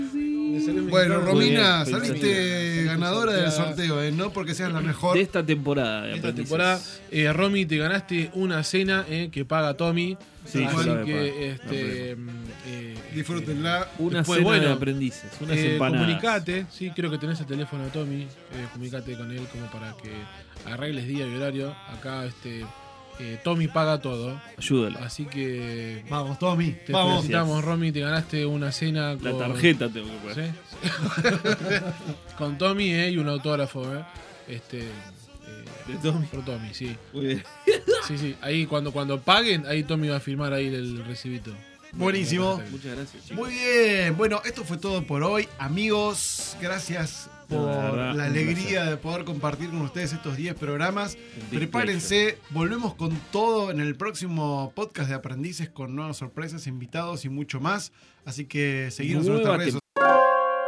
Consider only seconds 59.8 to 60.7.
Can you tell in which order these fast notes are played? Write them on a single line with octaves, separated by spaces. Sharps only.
C#5 F5 G5 C5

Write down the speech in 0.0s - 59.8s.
Bueno. Romina, saliste ganadora del sorteo, ¿eh? No porque seas la mejor. De esta temporada de Esta temporada, eh, Romy, te ganaste una cena eh, que paga Tommy. Sí, así que este, mm, eh, Disfrútenla. Una Después, cena bueno, de aprendices. Unas Eh, empanadas. comunicate, sí, creo que tenés el teléfono de Tommy. Eh, comunicate con él como para que arregles día y horario. Acá este eh, Tommy paga todo. Ayúdala. Así que Vamos, Tommy. te Vamos. felicitamos, Romy. Te ganaste una cena con. La tarjeta tengo que poner. ¿Sí? con Tommy eh, y un autógrafo. Eh. Este, eh, De Tommy. por Tommy, sí. Muy bien. Sí, sí. Ahí cuando, cuando paguen, ahí Tommy va a firmar ahí el recibito. Buenísimo. Muchas gracias, chicos. Muy bien. Bueno, esto fue todo por hoy. Amigos, gracias por La verdad, la un alegría de poder compartir con ustedes estos 10 programas. Prepárense, volvemos con todo en el próximo podcast de aprendices con nuevas sorpresas, invitados y mucho más. Así que seguimos en nuestras redes temporada.